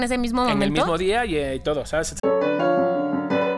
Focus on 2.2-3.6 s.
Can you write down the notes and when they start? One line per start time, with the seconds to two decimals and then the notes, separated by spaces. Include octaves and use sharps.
2.23 F#2 A4 C#5
2.41 D3 B4 D5
2.59 F3 C#5 F5
2.77 F#2
2.94 D3
3.13 F#2
3.30 F#2 B4 D5
3.41 B4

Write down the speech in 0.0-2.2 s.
ese mismo momento. en el mismo día y eh, todo, ¿sabes?